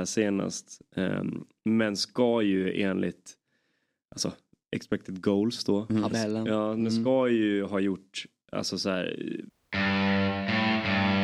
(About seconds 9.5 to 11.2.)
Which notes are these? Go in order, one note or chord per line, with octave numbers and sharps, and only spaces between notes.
G2
A2
G2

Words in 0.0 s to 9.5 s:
här senast. Eh, men ska ju enligt alltså, expected goals då. Tabellen. Ja, men Mm. ska ju ha gjort alltså så här,